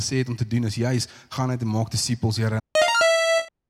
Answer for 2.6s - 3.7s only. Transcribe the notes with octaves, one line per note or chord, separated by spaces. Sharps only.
D#5
F5
A#5
F6
E5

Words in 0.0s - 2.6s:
gesê het om te doen is juis gaan uit en maak disippels, Here.